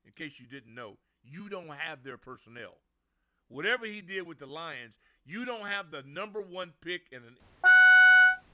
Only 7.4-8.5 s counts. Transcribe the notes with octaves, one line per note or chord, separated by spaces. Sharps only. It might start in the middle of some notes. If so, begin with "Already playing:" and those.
F#5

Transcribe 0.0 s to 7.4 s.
In case you didn't know, you don't have their personnel. Whatever he did with the Lions, you don't have the number one pick in an